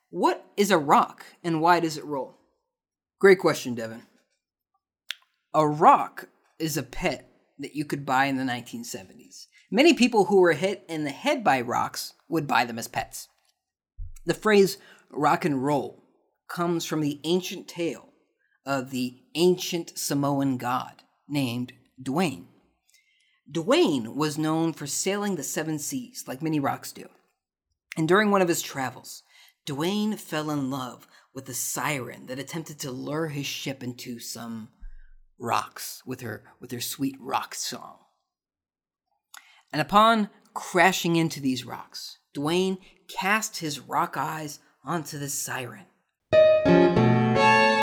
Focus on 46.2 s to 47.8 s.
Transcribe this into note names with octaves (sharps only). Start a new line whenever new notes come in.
D5 D#5
F3 G3 C#4
B2 A3
A3 C#5 A5